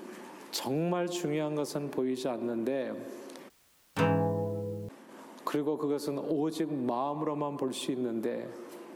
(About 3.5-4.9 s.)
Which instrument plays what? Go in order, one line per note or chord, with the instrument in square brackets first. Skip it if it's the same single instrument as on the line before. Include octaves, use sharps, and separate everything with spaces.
[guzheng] G#2 E3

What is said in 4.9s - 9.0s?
그리고 그것은 오직 마음으로만 볼 수 있는데